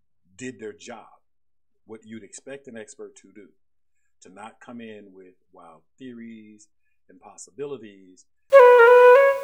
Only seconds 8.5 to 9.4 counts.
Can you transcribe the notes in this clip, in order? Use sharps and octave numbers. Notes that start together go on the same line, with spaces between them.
C#5
B4
A#4
B4
C#5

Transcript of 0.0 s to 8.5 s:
did their job, what you'd expect an expert to do. To not come in with wild theories and possibilities